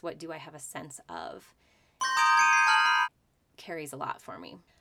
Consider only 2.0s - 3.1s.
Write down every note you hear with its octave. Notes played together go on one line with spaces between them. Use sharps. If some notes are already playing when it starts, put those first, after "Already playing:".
C6 C#6 G6 A#6
A#5 D#6 G6 G#6 D7 F7
G#6 C#7 D#7
G6 C7
A5 F6 F#7
B5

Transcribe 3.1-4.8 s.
carries a lot for me.